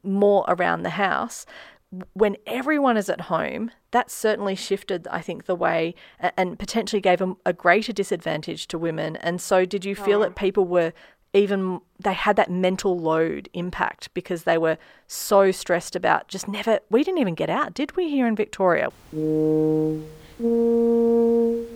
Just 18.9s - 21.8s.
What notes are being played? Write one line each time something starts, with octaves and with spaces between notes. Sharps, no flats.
D#3
A#3